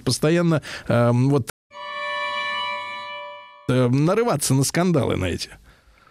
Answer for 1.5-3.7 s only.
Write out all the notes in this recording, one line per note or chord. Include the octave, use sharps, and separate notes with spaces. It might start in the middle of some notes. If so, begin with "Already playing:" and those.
D5 B5 C#6 D6